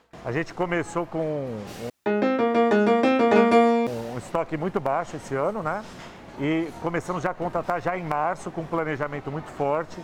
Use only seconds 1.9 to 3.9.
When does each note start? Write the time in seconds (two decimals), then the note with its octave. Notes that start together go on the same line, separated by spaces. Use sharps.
2.06 G#3
2.22 C4
2.39 A#3
2.55 A#3
2.71 G#3
2.87 A#3
3.03 C4
3.19 A#3
3.31 G#3
3.36 A#3
3.51 A#3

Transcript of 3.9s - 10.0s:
um estoque muito baixo esse ano, né? E começamos já a contratar já em março com um planejamento muito forte.